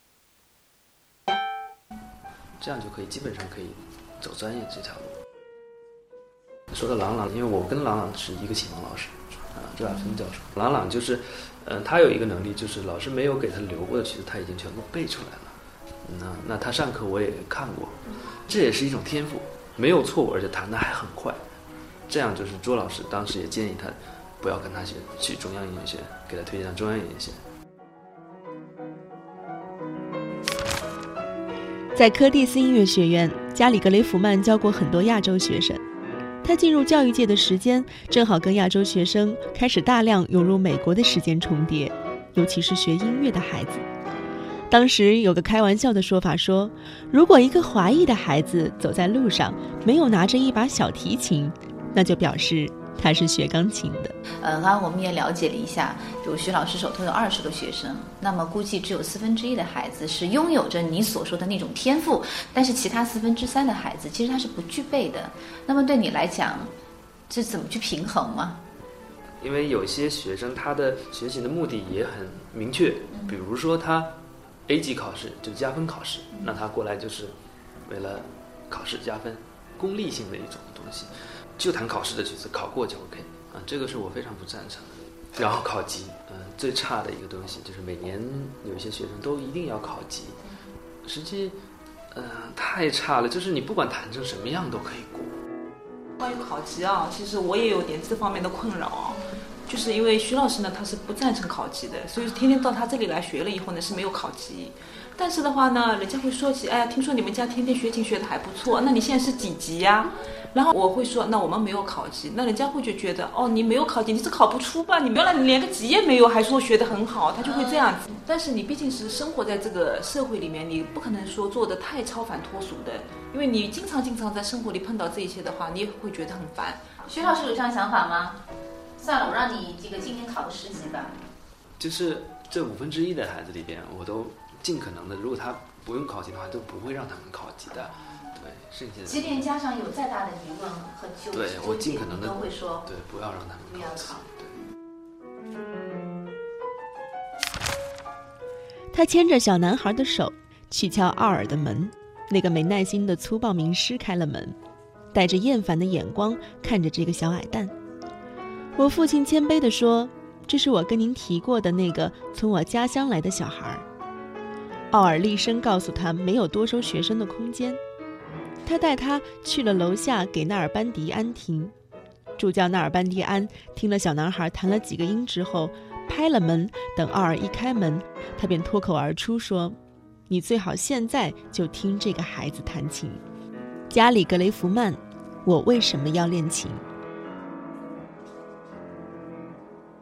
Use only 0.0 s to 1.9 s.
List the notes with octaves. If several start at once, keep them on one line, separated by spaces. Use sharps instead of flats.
A4 G5